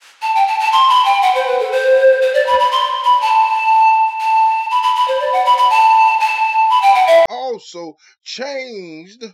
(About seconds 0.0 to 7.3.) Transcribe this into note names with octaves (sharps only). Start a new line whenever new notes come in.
A5
G5
A5
A5
C6
B5
G5
F#5
C5
B4
A4
C5
C5
D5
B5
B5
C6
B5
A5
A5
B5
B5
B5
C5
D5
F#5
B5
B5
A5
A5
B5
G5
F#5
E5